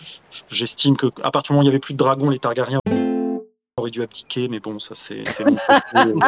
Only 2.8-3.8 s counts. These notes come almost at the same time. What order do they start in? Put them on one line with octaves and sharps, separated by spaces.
A3 C4 F4